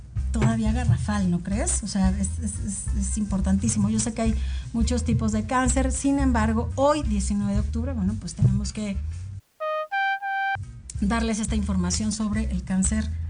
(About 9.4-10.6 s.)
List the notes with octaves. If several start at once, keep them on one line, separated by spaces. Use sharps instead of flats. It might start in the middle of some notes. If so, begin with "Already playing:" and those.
D#5
G5
G5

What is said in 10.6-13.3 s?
darles esta información sobre el cáncer